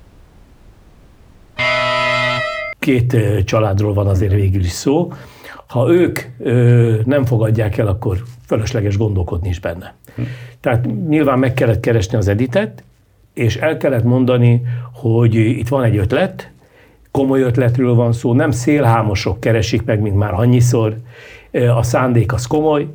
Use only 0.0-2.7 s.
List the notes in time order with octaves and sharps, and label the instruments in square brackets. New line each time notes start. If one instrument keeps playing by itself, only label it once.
[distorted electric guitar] B2 [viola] D#5 E5 [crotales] C7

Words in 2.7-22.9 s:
két családról van azért végül is szó, ha ők ö, nem fogadják el, akkor fölösleges gondolkodni is benne. Hm. Tehát nyilván meg kellett keresni az editet, és el kellett mondani, hogy itt van egy ötlet, komoly ötletről van szó, nem szélhámosok keresik meg, mint már annyiszor, a szándék az komoly,